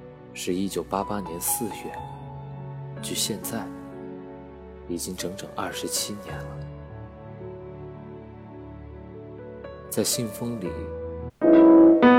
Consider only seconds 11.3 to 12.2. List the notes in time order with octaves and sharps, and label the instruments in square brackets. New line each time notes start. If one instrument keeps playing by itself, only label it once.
[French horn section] G#2 F#3 C#4 E4 B4 [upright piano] D#4
[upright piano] B3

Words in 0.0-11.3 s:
是一九八八年四月，距现在已经整整二十七年了。在信封里，